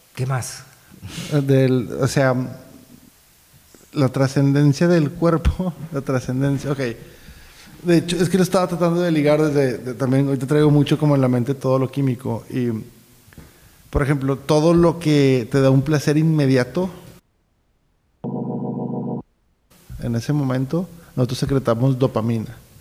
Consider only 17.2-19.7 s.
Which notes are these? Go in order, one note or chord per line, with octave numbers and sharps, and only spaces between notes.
C3 D#3 F#3 G#3 A#3 B3